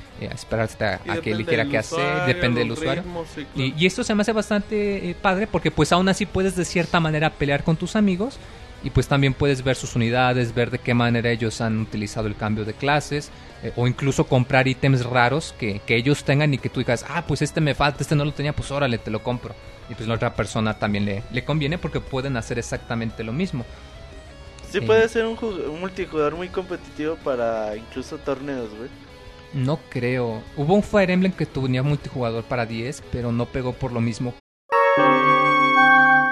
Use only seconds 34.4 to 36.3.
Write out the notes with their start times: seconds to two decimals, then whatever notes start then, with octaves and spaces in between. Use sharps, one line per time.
34.72 A#4 C#5 A#5 C#6 E6
34.97 D3 C4 G4
35.77 G5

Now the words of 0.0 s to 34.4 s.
eh, esperarte a, Y a que eligiera qué hacer depende del usuario ritmos, sí, claro. y, y esto se me hace bastante eh, padre porque pues aún así puedes de cierta manera pelear con tus amigos y pues también puedes ver sus unidades, ver de qué manera ellos han utilizado el cambio de clases eh, o incluso comprar ítems raros que, que ellos tengan y que tú digas, ah, pues este me falta, este no lo tenía, pues órale, te lo compro. Y pues la otra persona también le, le conviene porque pueden hacer exactamente lo mismo. Sí eh. puede ser un, un multijugador muy competitivo para incluso torneos, güey. No creo. Hubo un Fire Emblem que tenía multijugador para 10, pero no pegó por lo mismo